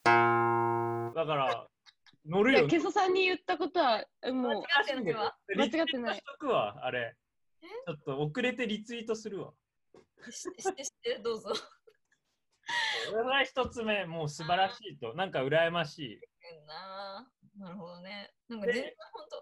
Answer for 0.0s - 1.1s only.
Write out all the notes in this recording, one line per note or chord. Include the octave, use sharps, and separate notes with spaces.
A#2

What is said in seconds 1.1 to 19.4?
だから乗るいや、よケソさんに言ったことは、もう、間違ってないわ間違ってないリツイートしとくわ、あれ。え？ちょっと遅れてリツイートするわ。ししてしてどうぞこれが一つ目、もう素晴らしいと。なんか羨ましい。うんななるほどね。なんか全然で本